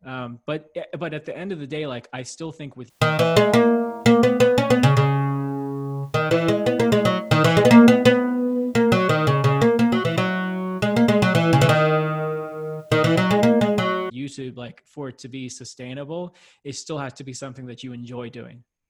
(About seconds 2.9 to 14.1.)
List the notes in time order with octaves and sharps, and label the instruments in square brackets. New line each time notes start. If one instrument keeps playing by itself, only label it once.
[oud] D#3
E3
G#3
A#3
A#3
B3
B3
C#4
B3
C#3
C#3
D#3
E3
G#3
B3
A#3
G#3
F#3
D#3
E3
G#3
B3
A#3
B3
B3
A#3
F#3
D#3
C#3
C#3
A#3
A#3
F#3
E3
F#3
G#3
A#3
G#3
F#3
E3
C#3
E3
D#3
D#3
E3
F#3
G#3
A#3
G#3
F#3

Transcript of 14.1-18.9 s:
youtube like for it to be sustainable it still has to be something that you enjoy doing.